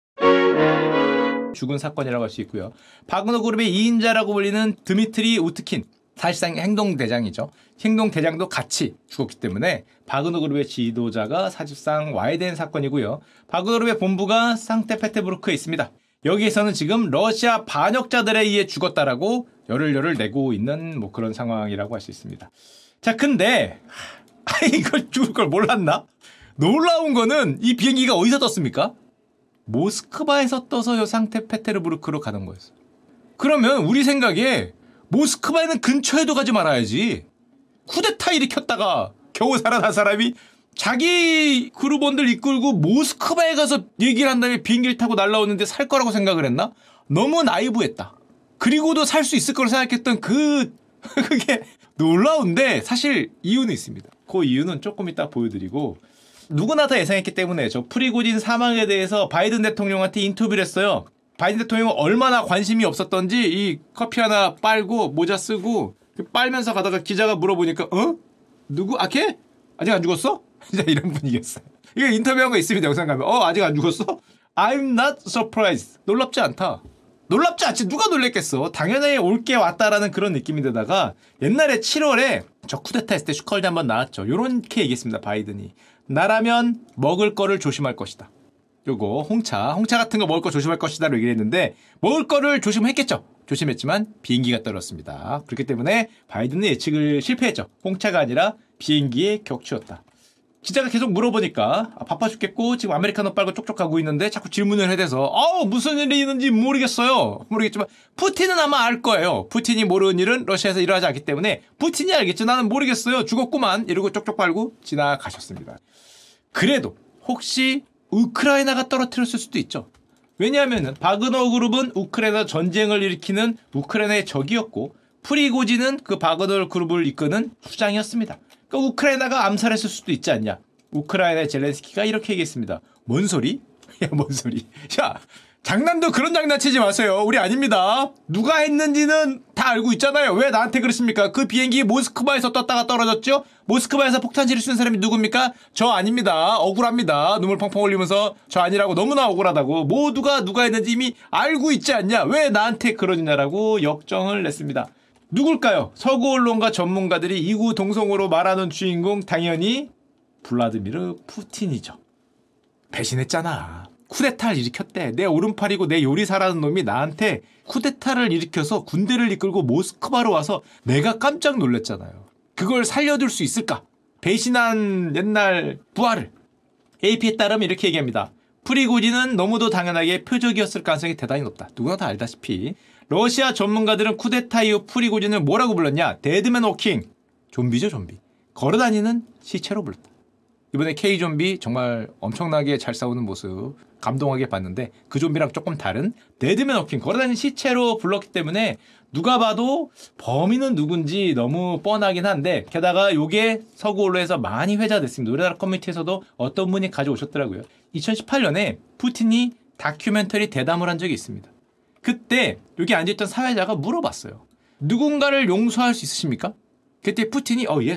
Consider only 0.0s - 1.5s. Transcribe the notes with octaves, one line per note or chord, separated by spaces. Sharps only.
F#3 C#4 F#4 A#4 C#5
D#3 A#3 C#4 F4 B4
A#3 C#4 G#4 B4